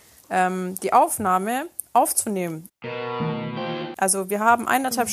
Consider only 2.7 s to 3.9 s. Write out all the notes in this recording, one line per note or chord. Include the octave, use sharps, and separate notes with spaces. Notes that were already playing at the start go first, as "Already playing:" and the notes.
B2 A#4
D#3 E3 A3
D#2 F4 C5 G5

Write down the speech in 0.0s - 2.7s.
ähm, die Aufnahme aufzunehmen.